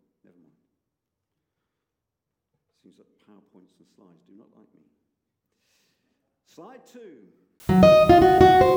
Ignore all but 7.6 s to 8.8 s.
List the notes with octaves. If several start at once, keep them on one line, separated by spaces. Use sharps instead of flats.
F#3
D#5
F4
F#4
F#4
C5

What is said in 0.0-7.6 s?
never mind. Seems like PowerPoints and slides do not like me. Slide two.